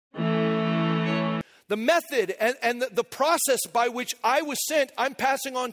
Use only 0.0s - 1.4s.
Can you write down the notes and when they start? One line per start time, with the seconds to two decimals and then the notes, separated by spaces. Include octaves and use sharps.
0.16 E3 A3 C#4
1.05 C#5